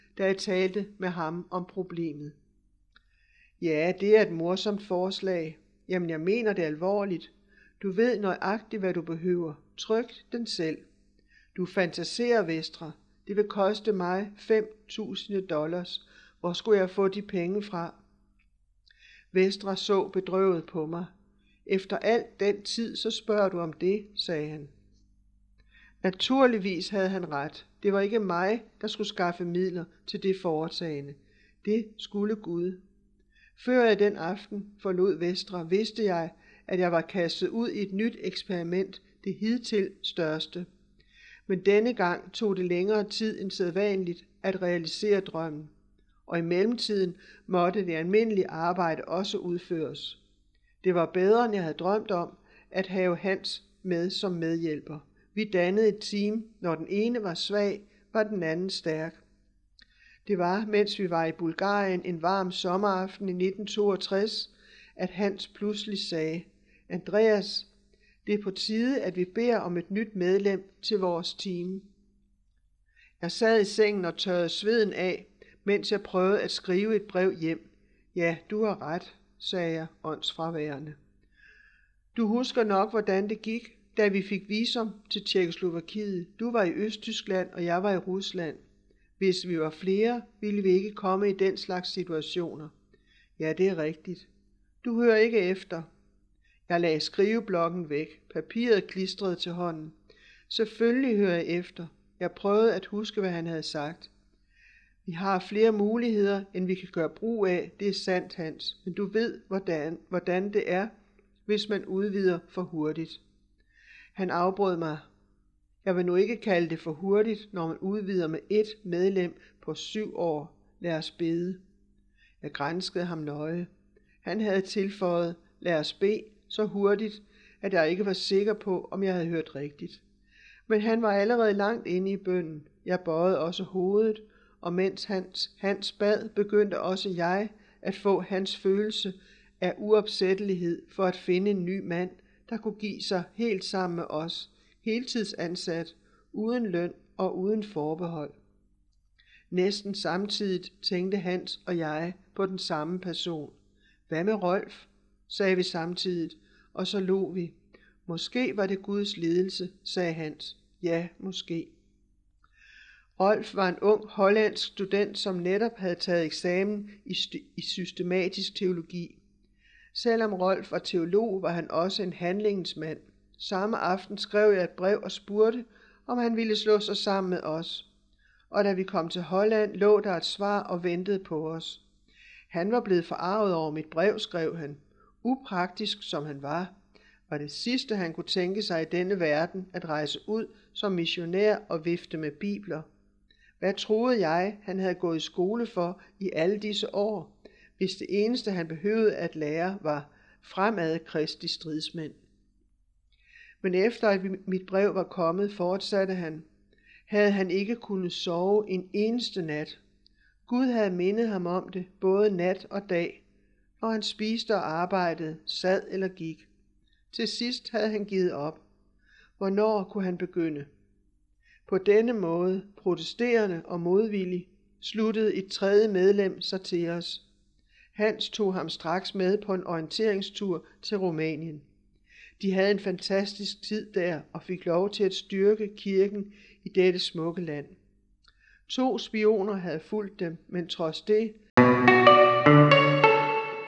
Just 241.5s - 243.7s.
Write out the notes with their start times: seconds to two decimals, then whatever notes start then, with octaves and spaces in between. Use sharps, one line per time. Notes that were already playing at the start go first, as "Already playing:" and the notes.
241.57 B2
241.88 F#4
242.07 D5
242.46 D3
242.71 C#5
243.04 A4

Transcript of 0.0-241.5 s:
da jeg talte med ham om problemet. Ja, det er et morsomt forslag. Jamen, jeg mener det alvorligt. Du ved nøjagtigt, hvad du behøver. Tryk den selv. Du fantaserer, Vestre. Det vil koste mig 5.000 dollars. Hvor skulle jeg få de penge fra? Vestre så bedrøvet på mig. Efter alt den tid, så spørger du om det, sagde han. Naturligvis havde han ret. Det var ikke mig, der skulle skaffe midler til det foretagende. Det skulle Gud. Før jeg den aften forlod Vestre, vidste jeg, at jeg var kastet ud i et nyt eksperiment, det hidtil største. Men denne gang tog det længere tid end sædvanligt at realisere drømmen, og i mellemtiden måtte det almindelige arbejde også udføres. Det var bedre, end jeg havde drømt om, at have Hans med som medhjælper. Vi dannede et team. Når den ene var svag, var den anden stærk. Det var, mens vi var i Bulgarien en varm sommeraften i 1962, at Hans pludselig sagde, Andreas, det er på tide, at vi beder om et nyt medlem til vores team. Jeg sad i sengen og tørrede sveden af, mens jeg prøvede at skrive et brev hjem. Ja, du har ret, sagde jeg åndsfraværende. Du husker nok, hvordan det gik, da vi fik visum til Tjekkoslovakiet. Du var i Østtyskland, og jeg var i Rusland. Hvis vi var flere, ville vi ikke komme i den slags situationer. Ja, det er rigtigt. Du hører ikke efter. Jeg lagde skriveblokken væk, papiret klistret til hånden. Selvfølgelig hører jeg efter. Jeg prøvede at huske, hvad han havde sagt. Vi har flere muligheder, end vi kan gøre brug af, det er sandt, Hans, men du ved, hvordan, hvordan det er, hvis man udvider for hurtigt. Han afbrød mig. Jeg vil nu ikke kalde det for hurtigt, når man udvider med et medlem på syv år. Lad os bede. Jeg grænskede ham nøje. Han havde tilføjet, lad os bede, så hurtigt, at jeg ikke var sikker på, om jeg havde hørt rigtigt. Men han var allerede langt inde i bønnen. Jeg bøjede også hovedet, og mens hans, hans bad, begyndte også jeg at få hans følelse af uopsættelighed for at finde en ny mand, der kunne give sig helt sammen med os, heltidsansat, uden løn og uden forbehold. Næsten samtidig tænkte Hans og jeg på den samme person. Hvad med Rolf? sagde vi samtidig, og så lå vi. Måske var det Guds lidelse, sagde Hans. Ja, måske. Rolf var en ung hollandsk student, som netop havde taget eksamen i, i systematisk teologi. Selvom Rolf var teolog, var han også en handlingsmand. Samme aften skrev jeg et brev og spurgte, om han ville slå sig sammen med os. Og da vi kom til Holland, lå der et svar og ventede på os. Han var blevet forarvet over mit brev, skrev han. Upraktisk som han var, var det sidste, han kunne tænke sig i denne verden, at rejse ud som missionær og vifte med bibler. Hvad troede jeg, han havde gået i skole for i alle disse år, hvis det eneste, han behøvede at lære, var fremad kristi stridsmænd? Men efter at mit brev var kommet, fortsatte han, havde han ikke kunnet sove en eneste nat. Gud havde mindet ham om det, både nat og dag, når han spiste og arbejdede, sad eller gik. Til sidst havde han givet op. Hvornår kunne han begynde? På denne måde, protesterende og modvillig, sluttede et tredje medlem sig til os. Hans tog ham straks med på en orienteringstur til Rumænien. De havde en fantastisk tid der og fik lov til at styrke kirken i dette smukke land. To spioner havde fulgt dem, men trods det